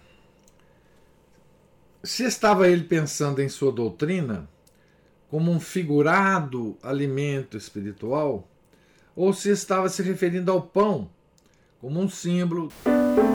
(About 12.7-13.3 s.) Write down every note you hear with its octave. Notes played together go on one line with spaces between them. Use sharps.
B3 D4
A3 C4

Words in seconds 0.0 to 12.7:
Se estava ele pensando em sua doutrina como um figurado alimento espiritual, ou se estava se referindo ao pão como um símbolo